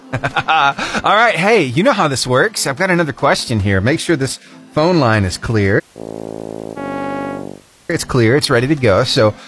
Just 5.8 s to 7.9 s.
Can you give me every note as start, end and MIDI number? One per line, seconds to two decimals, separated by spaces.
5.96 6.74 33
6.77 7.54 31
6.77 7.44 61